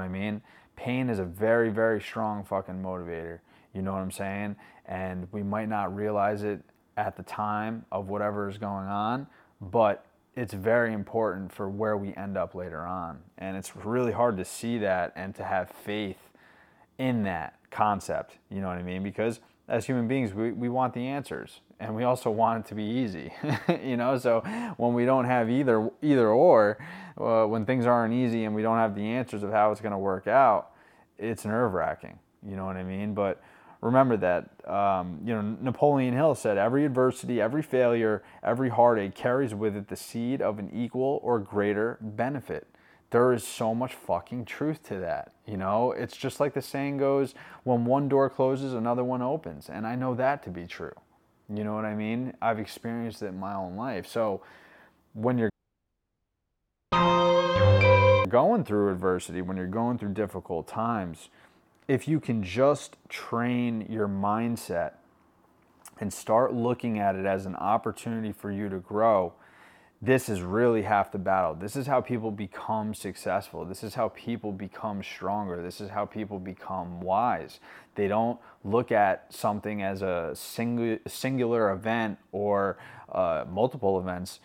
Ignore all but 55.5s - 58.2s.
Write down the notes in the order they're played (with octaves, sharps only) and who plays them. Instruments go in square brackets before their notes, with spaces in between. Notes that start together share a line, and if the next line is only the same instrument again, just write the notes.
[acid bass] F3 [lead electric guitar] C5 [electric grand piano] A#5 D#6
[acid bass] G2
[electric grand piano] B5 D7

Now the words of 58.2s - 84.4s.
going through adversity, when you're going through difficult times, if you can just train your mindset and start looking at it as an opportunity for you to grow, this is really half the battle. This is how people become successful. This is how people become stronger. This is how people become wise. They don't look at something as a singu- singular event or uh, multiple events